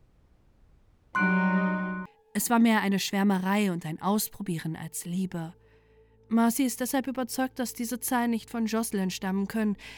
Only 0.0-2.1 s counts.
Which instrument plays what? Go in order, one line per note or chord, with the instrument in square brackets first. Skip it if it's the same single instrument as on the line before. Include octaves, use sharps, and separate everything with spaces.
[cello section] F#3 G3 D#4 [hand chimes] C6 F#6 D7